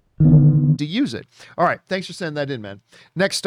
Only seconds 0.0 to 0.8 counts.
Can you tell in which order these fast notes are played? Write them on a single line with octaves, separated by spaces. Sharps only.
D#3 B3 D3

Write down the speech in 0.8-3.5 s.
to use it. All right, thanks for sending that in, man. Next